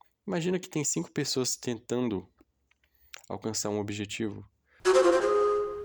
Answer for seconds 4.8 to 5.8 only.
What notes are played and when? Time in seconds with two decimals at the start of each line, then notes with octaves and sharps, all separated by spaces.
4.85 F#4
4.94 C5
5.03 F4
5.12 C5
5.21 G#4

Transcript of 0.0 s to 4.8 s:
imagina que tem cinco pessoas tentando alcançar um objetivo.